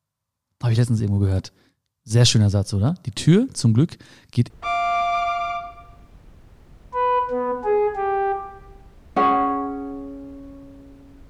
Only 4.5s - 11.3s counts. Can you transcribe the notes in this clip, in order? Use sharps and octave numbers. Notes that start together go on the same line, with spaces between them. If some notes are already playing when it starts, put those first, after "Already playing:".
F5 D6
B4
B3
G#4
G4
C#4 G#4 F#5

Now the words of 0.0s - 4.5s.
Habe ich letztens irgendwo gehört. Sehr schöner Satz, oder? Die Tür zum Glück geht